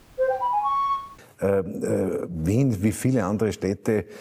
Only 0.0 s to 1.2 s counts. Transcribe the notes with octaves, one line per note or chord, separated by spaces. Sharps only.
C5
G5
B5
G#5
C#6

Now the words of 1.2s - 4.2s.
äh, äh, Wien, wie viele andere Städte,